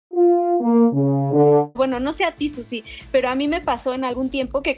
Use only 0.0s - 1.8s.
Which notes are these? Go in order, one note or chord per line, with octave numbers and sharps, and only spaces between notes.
F4
A#3
C#3
D3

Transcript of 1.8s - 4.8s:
bueno, no sé a ti, Susi, pero a mí me pasó en algún tiempo que